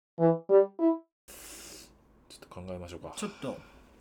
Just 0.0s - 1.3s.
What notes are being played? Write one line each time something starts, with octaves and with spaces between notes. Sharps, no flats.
E3
G3
E4